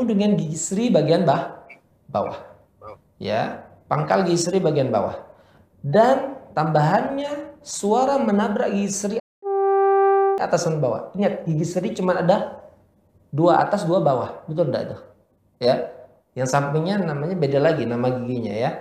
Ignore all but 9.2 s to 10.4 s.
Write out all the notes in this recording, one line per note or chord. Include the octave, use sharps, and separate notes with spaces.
G4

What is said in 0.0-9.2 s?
dengan gigi seri bagian bah bawah. Ya, pangkal gigi seri bagian bawah. Dan tambahannya suara menabrak gigi seri